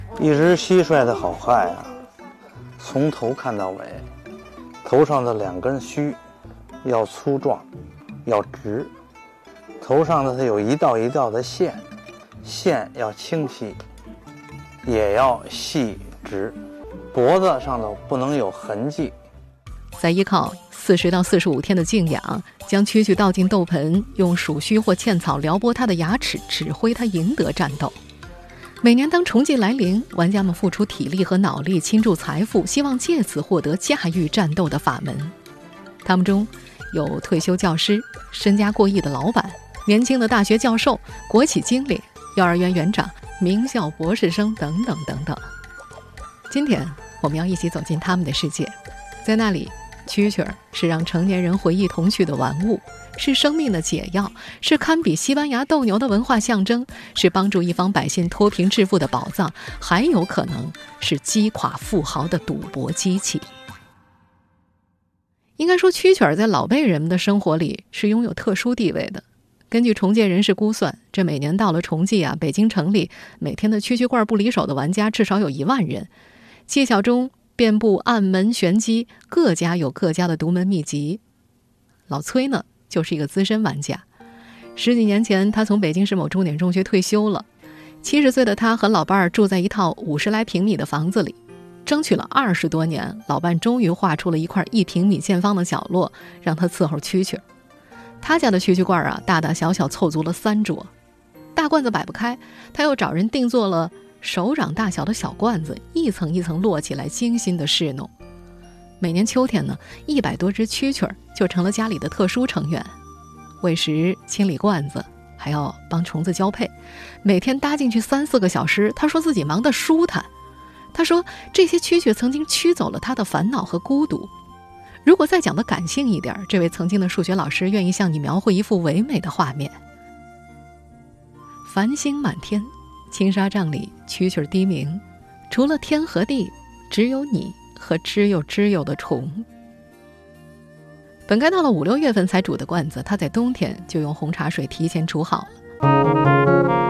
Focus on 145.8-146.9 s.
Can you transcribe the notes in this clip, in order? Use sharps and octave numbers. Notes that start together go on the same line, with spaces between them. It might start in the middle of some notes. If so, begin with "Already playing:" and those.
C#3 D#4
D#3 A#3
D#4
C#3 F4
F3 C#4
C#4
A#3